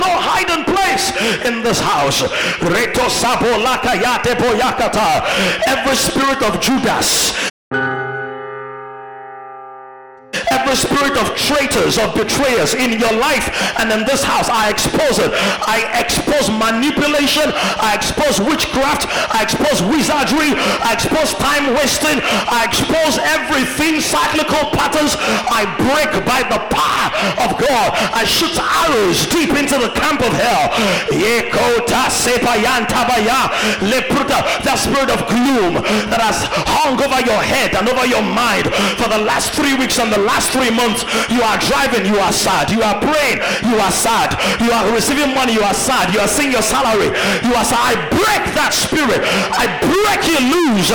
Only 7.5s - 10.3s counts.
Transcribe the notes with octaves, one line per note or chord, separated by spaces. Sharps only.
C3 G#4 F#6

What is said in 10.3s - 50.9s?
every spirit of traitors, of betrayers in your life and in this house, I expose it. I expose manipulation. I expose witchcraft. I expose wizardry. I expose time wasting. I expose everything, cyclical patterns. I break by the power of God. I shoot arrows deep into the camp of hell. That spirit of gloom that has hung over your head and over your mind for the last three weeks and the last three months. You are driving, you are sad. You are praying, you are sad. You are receiving money, you are sad. You are seeing your salary, you are sad. I break that spirit. I break you loose.